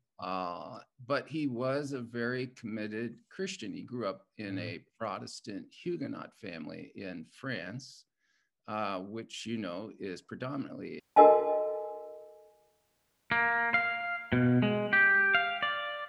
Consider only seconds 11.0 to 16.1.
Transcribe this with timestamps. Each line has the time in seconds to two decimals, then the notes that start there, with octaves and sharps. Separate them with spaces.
11.16 F#4 A4 A#4 D#5 G#5 A5
13.32 A#3
13.74 F5
14.33 B2
14.62 G#3
14.93 G4
15.35 F5
15.63 D5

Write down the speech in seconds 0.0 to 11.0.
uh, but he was a very committed Christian. He grew up in a hmm. Protestant Huguenot family in France, uh, which you know is predominantly